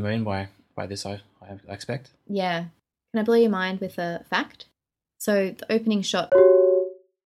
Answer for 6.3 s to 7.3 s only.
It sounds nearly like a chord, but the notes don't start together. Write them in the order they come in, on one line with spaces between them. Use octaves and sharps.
C#5 F#4 G4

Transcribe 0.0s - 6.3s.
moon by by this. I, I expect. Yeah. Can I blow your mind with a fact? So the opening shot